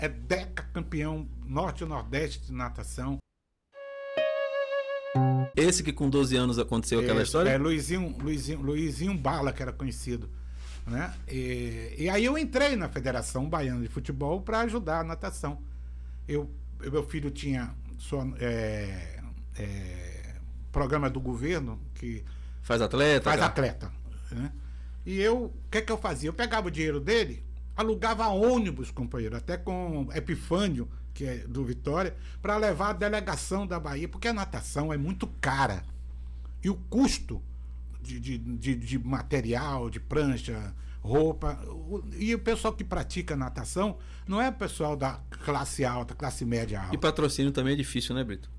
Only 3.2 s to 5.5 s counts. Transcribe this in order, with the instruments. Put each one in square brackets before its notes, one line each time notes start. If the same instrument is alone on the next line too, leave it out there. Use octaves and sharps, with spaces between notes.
[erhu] C#5
[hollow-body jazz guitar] D#5
C3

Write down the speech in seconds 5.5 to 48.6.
Esse que com 12 anos aconteceu aquela É, história? É, Luizinho, Luizinho, Luizinho Bala, que era conhecido. Né? E, e aí eu entrei na Federação Baiana de Futebol para ajudar a natação. Eu- meu filho tinha sua, é, é, programa do governo que Faz atleta? faz cara? atleta. Né? E eu, o que, que eu fazia? Eu pegava o dinheiro dele, alugava ônibus, companheiro, até com Epifânio, que é do Vitória, para levar a delegação da Bahia, porque a natação é muito cara. E o custo de, de, de, de material, de prancha, roupa. e o pessoal que pratica natação não é o pessoal da classe alta, classe média alta. E patrocínio também é difícil, né, Brito?